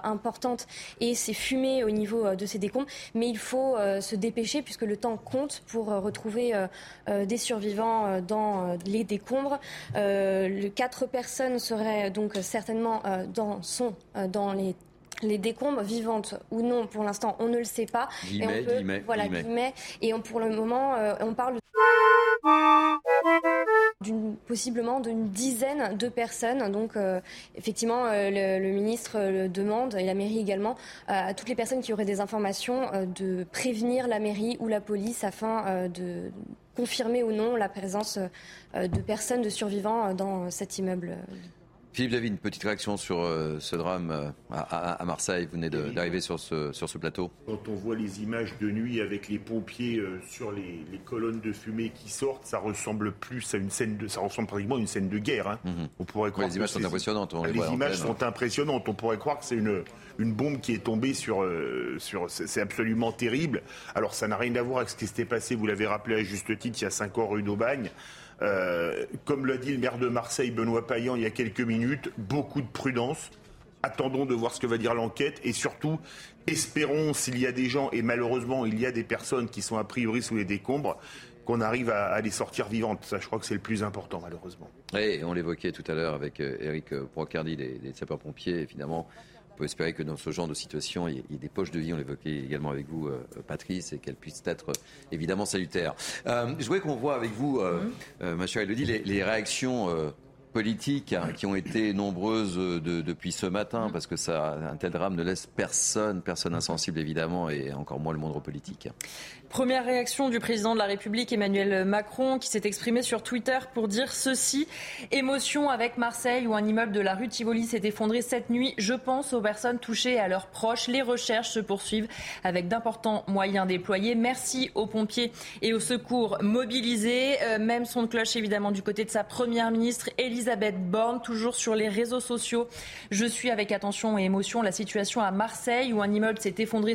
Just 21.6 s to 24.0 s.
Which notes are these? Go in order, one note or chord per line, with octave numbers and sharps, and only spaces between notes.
A4 A#4 C6 F#6
D#4 A5 D6
B4 C#5 E5 G#5
E4 C6
E4 C5
A4